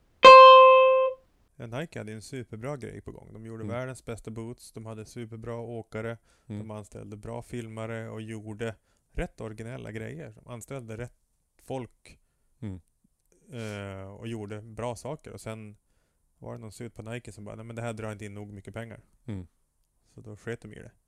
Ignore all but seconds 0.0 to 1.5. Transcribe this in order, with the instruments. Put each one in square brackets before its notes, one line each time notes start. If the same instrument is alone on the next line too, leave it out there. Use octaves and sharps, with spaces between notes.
[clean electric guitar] C5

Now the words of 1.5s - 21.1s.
Ja, Nike hade en superbra grej på gång. De gjorde Mm. världens bästa boots, de hade superbra åkare, Mm. de anställde bra filmare och gjorde rätt originella grejer. De anställde rätt folk Mm. Eh, och gjorde bra saker. Och sen var det någon sut på Nike som bara, nej men det här drar inte in nog mycket pengar. Mm. Så då sket de i det.